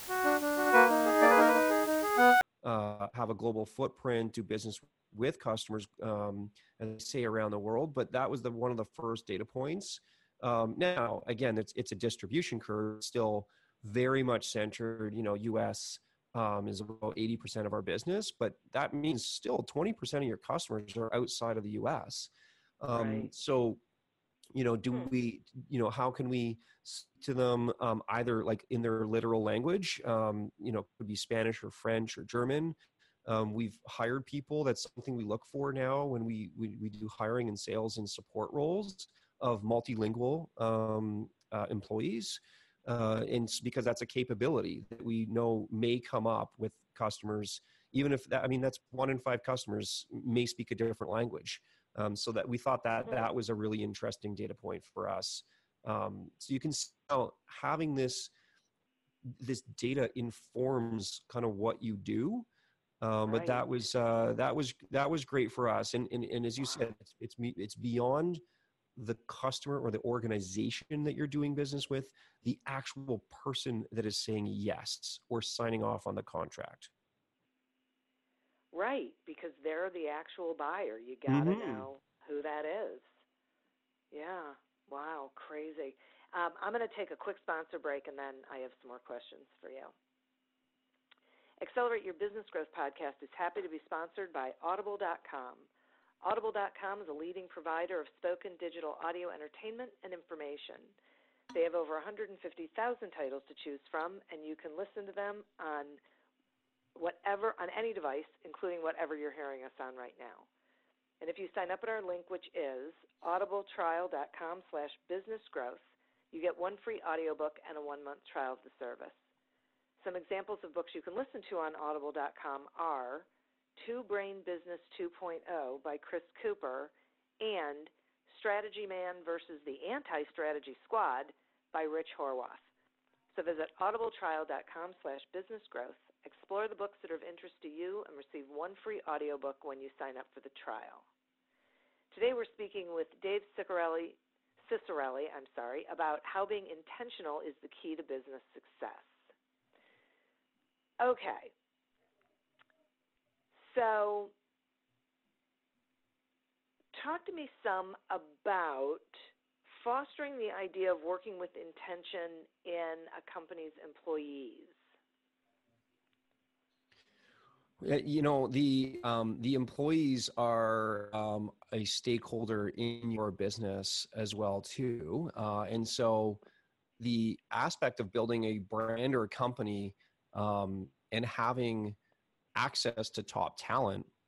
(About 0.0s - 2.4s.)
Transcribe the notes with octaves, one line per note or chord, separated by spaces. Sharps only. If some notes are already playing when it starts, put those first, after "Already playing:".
F#4
D4
D4
F#4
A#3 B4
D#4
G#4
A#3 D5
B4
D#4 A#4
B4
D#4
G#4
D#4
G#4
B3 F#5